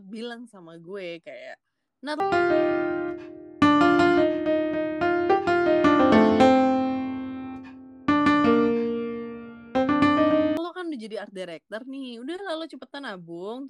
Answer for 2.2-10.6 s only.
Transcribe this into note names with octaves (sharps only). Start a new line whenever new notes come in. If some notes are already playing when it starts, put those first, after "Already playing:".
Already playing: G4
F4
D#4
D4
F4
F4
D#4
D#4
D#4
F4
G4
F4
D#4
D4
C4
A3
C4
D4
D4
A#3
C4
D4
D4
D#4
D#4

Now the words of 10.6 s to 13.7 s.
lo kan udah jadi art director nih Udah lah lo cepetan nabung